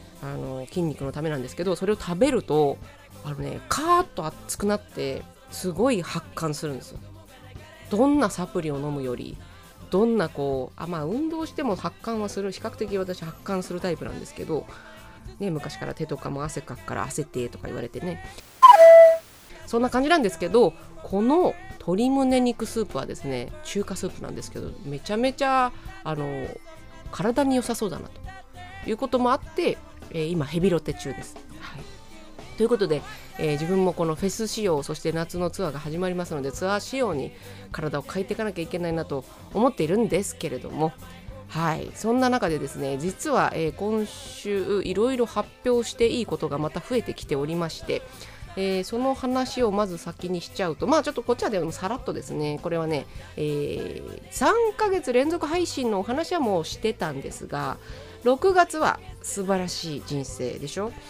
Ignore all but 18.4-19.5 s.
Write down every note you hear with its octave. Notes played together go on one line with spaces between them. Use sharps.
C6
B5
G#5
E5